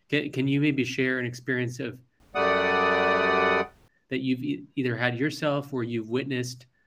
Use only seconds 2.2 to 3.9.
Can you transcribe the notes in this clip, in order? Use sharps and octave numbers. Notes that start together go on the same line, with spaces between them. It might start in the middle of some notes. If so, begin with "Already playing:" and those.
F#2 G3 A3 D5 F#5 D#6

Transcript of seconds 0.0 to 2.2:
Can, can you maybe share an experience of